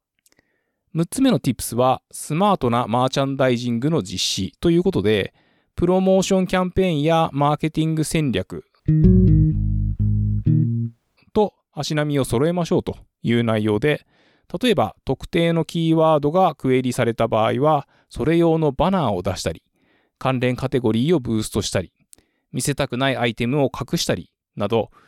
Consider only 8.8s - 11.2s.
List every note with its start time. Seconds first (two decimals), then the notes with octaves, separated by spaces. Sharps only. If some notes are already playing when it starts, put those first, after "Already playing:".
8.88 D#3
9.04 A#1 G#2 F#3
9.27 D#3
9.51 G#1 G#2
9.99 G#1 G#2
10.46 A#2 D#3